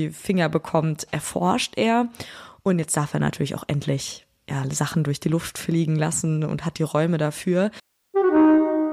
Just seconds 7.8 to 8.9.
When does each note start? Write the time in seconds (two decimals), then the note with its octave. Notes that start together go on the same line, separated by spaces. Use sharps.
8.16 G4
8.23 F#4
8.30 D#4